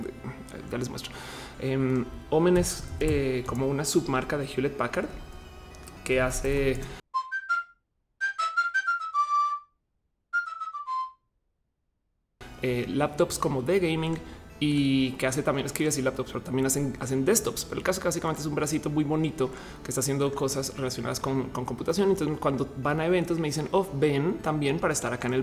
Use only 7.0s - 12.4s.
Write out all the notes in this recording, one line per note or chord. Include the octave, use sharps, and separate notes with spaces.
C6
G6
F6
G6
E6
F6
G6
F6
E6
D6
F6
E6
E6
D6
C6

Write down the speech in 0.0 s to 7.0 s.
ya les muestro. Em, Omen es como una submarca de Hewlett Packard que hace